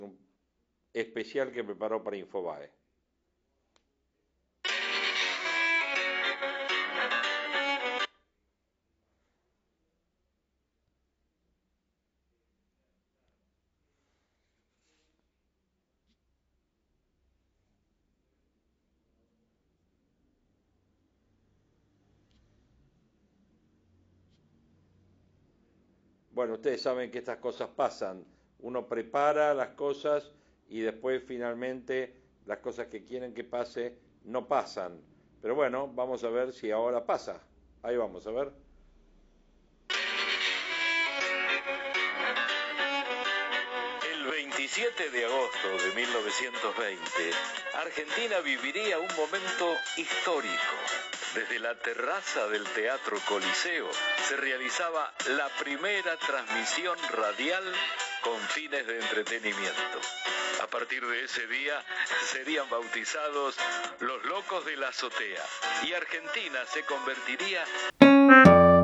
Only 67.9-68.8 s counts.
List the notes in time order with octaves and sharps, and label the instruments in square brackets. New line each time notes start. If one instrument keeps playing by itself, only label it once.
[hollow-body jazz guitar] C#4
[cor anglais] C4
[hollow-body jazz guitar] F2 [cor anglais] D5